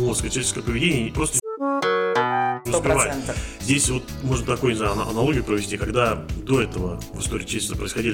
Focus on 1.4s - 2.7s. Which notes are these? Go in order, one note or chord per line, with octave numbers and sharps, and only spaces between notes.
A4
C#4
F#3 A#4
B2
G5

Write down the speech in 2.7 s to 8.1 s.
не успевает. Здесь вот можно такой, не знаю, аналогию провести, когда до этого в истории человечества происходили